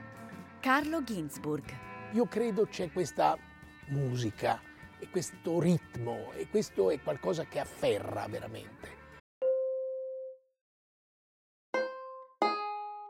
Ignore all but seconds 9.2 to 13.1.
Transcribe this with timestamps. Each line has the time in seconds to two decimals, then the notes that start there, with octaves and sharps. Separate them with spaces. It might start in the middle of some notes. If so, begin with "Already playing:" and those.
9.42 C5
11.74 C5
12.42 G#4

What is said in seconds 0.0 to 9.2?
Carlo Ginzburg. Io credo c'è questa musica e questo ritmo e questo è qualcosa che afferra veramente.